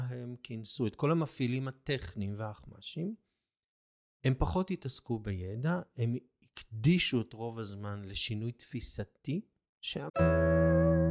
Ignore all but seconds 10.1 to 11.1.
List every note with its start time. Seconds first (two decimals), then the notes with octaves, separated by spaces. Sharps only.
10.16 E2 C#5 E5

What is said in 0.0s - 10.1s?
הם כינסו את כל המפעילים הטכניים והאחמ"שים, הם פחות התעסקו בידע, הם הקדישו את רוב הזמן לשינוי תפיסתי, שהיה